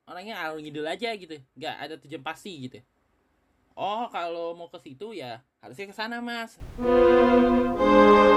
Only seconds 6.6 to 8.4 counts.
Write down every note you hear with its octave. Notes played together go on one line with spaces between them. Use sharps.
B3 F4 C5
G#3 D4 G#4 C5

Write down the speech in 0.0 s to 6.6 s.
orangnya alur ngidul aja gitu, nggak ada tujuan pasti gitu. Oh, kalau mau ke situ ya harusnya ke sana mas.